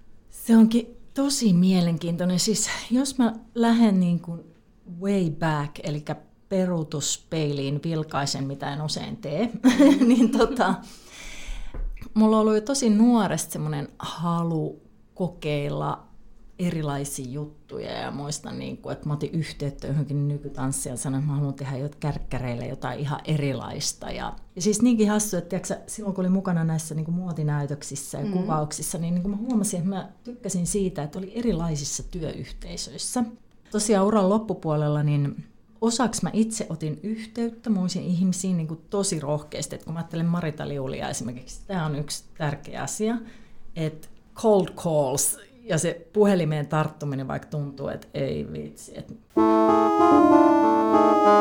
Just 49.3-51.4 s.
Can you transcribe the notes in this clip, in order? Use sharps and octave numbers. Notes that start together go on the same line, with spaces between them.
A3 E4
E4 G#4
E4 F4
D4
D#4
D4 E4
A3
D#4 G#4
G#3